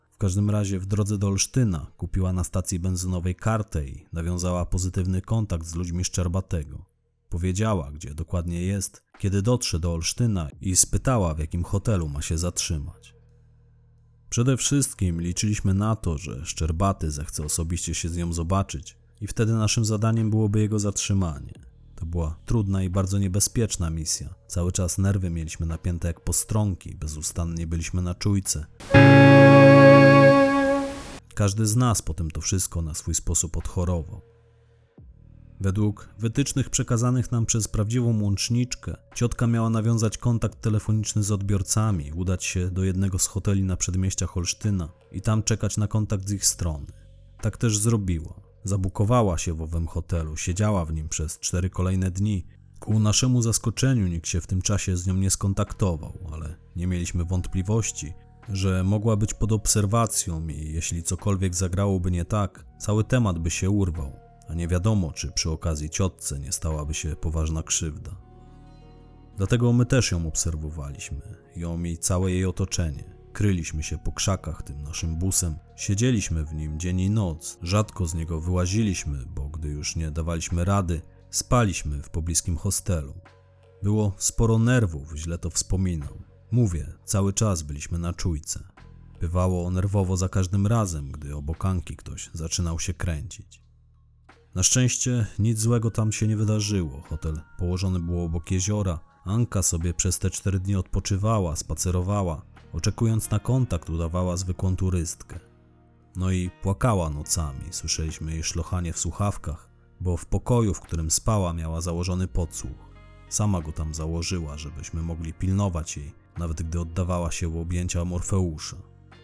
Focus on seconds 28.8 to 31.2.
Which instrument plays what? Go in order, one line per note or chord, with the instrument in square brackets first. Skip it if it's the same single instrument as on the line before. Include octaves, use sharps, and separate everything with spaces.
[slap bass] A2 C#3 [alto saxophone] C#4 [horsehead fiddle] C#5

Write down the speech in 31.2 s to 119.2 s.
Każdy z nas potem to wszystko na swój sposób odchorował. Według wytycznych przekazanych nam przez prawdziwą łączniczkę, ciotka miała nawiązać kontakt telefoniczny z odbiorcami, udać się do jednego z hoteli na przedmieściach Olsztyna i tam czekać na kontakt z ich strony. Tak też zrobiła. Zabukowała się w owym hotelu, siedziała w nim przez cztery kolejne dni. Ku naszemu zaskoczeniu nikt się w tym czasie z nią nie skontaktował, ale nie mieliśmy wątpliwości, że mogła być pod obserwacją i jeśli cokolwiek zagrałoby nie tak, cały temat by się urwał a nie wiadomo, czy przy okazji ciotce nie stałaby się poważna krzywda. Dlatego my też ją obserwowaliśmy, ją i całe jej otoczenie. Kryliśmy się po krzakach tym naszym busem, siedzieliśmy w nim dzień i noc, rzadko z niego wyłaziliśmy, bo gdy już nie dawaliśmy rady, spaliśmy w pobliskim hostelu. Było sporo nerwów, źle to wspominam. Mówię, cały czas byliśmy na czujce. Bywało nerwowo za każdym razem, gdy obok Anki ktoś zaczynał się kręcić. Na szczęście nic złego tam się nie wydarzyło. Hotel położony był obok jeziora. Anka sobie przez te cztery dni odpoczywała, spacerowała, oczekując na kontakt udawała zwykłą turystkę. No i płakała nocami, słyszeliśmy jej szlochanie w słuchawkach, bo w pokoju, w którym spała, miała założony podsłuch. Sama go tam założyła, żebyśmy mogli pilnować jej, nawet gdy oddawała się w objęcia Morfeusza.